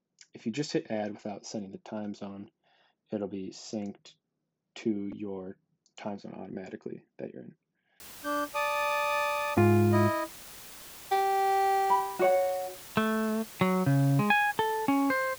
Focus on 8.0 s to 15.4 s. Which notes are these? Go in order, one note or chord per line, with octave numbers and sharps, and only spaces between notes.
D4 G6
D5 A5 D#6
G#2 F4
E4 D#5
G4
B5
F#4 C#5 F#5
A3
F#3
C#3
G#3
G#5
A4
C#4
C5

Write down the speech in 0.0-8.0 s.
if you just hit add without setting the time zone, it'll be synced to your time zone automatically that you're in.